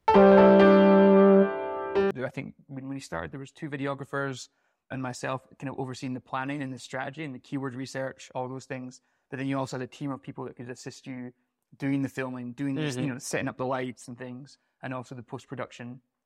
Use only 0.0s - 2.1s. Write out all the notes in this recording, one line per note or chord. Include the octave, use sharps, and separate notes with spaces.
A4
G3 G4 C5
C5
E4 A4
D4 G4
G3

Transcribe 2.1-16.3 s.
I think when we started, there was two videographers and myself kind of overseeing the planning and the strategy and the keyword research, all those things. But then you also had a team of people that could assist you doing the filming, doing this, you mm-hmm. know, setting up the lights and things, and also the post production.